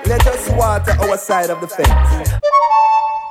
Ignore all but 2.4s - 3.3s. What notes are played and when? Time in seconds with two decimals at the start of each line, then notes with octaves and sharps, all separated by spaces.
2.43 D5
2.52 C#6
2.61 A#5
2.69 A5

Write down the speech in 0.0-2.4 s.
Let us water our side of the fence.